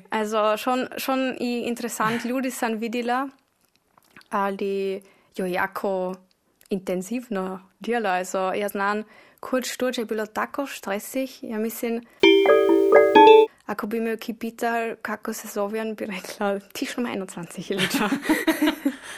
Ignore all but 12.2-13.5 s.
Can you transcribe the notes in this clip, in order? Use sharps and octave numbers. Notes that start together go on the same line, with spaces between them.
E4 G4
A4 D5 F#5
E4
A4 D5 F#5
D#4 G#4
A4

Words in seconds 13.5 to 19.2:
ako bi me ki pital, kako se zovem, bi rekla, ti šlo 21 liča.